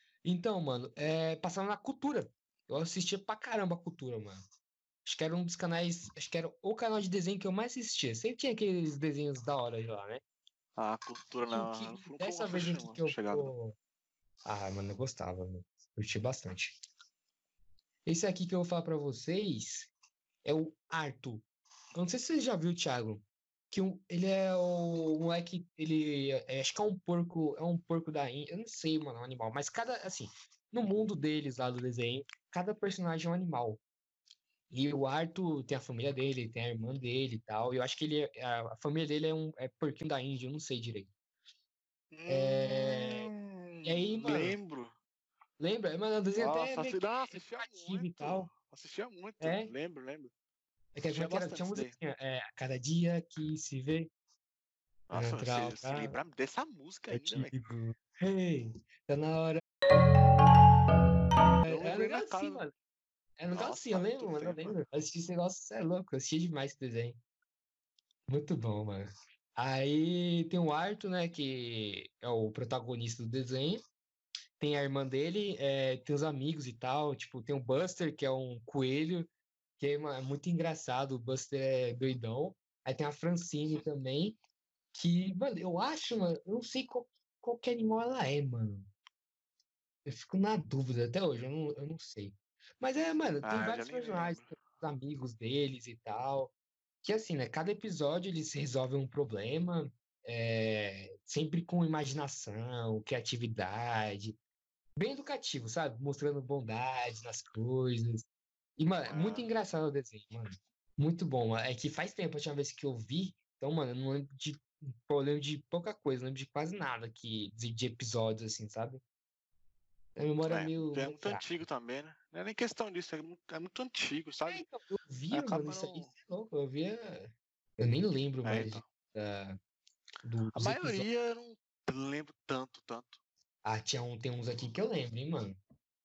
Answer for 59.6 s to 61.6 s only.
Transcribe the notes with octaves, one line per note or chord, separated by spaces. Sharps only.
C#5
F2 C3 F3 D5
G5
F2 C3 F3 G#5
A5
G#5
D#2 D3 F3
A#5
D#2 D3 F3 A5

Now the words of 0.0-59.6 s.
Então, mano, é, passando na cultura. Eu assistia pra caramba a cultura, mano. Acho que era um dos canais. Acho que era o canal de desenho que eu mais assistia. Sempre tinha aqueles desenhos da hora de lá, né? A cultura na. que- dessa vez que eu chegada. vou... Ah, mano, eu gostava, mano. Curti bastante. Esse aqui que eu vou falar pra vocês é o Arthur. Eu não sei se você já viu, Thiago. Que um- ele é o moleque. Ele é- acho que é um porco. É um porco da Índia. Eu não sei, mano, é um animal. Mas cada. Assim, no mundo deles lá do desenho, cada personagem é um animal. E o Arthur tem a família dele, tem a irmã dele e tal. E eu acho que ele é- a, a família dele é um é porquinho da Índia, eu não sei direito. É, Hum, e aí, mano, Lembro. Lembra? Mano, o desenho até é Nossa, meio não, assistia educativo e muito. tal. Assistia muito. É? Lembro, lembro. É que Assistia é era? Tinha musiquinha. É, a cada dia que se vê. Nossa, Natural, você se tá? lembrar dessa música É ainda, velho. tipo, hey, tá na hora.